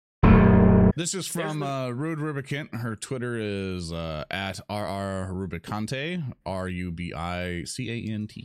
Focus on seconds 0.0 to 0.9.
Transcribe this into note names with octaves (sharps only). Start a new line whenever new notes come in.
D#1 F#2 A3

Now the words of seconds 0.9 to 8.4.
This is from the- uh, Rude Rubicant. Her Twitter is uh, at rr rubicante r u b i c a n t